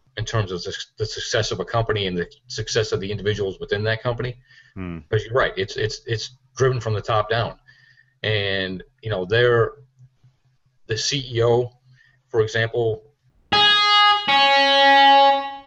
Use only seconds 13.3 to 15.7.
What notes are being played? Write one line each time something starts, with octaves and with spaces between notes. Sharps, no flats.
G#4
C#4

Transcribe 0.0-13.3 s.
in terms of the success of a company and the success of the individuals within that company. Hmm. Because you're right, it's it's it's driven from the top down, and you know they're the CEO, for example,